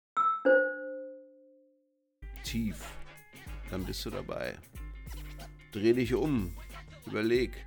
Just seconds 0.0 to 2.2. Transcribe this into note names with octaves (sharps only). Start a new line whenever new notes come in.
E6
D4 C5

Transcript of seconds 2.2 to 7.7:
tief, dann bist du dabei. Dreh dich um, überleg,